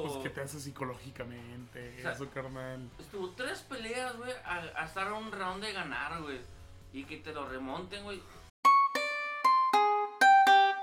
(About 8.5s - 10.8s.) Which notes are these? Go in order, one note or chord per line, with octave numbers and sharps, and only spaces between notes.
C#6
D5
C6
G#4
G5
G4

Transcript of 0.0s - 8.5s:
Pues que te hace psicológicamente, O sea, eso, carnal. Estuvo tres peleas, güey, a, a estar a un round de ganar, güey. Y que te lo remonten, güey.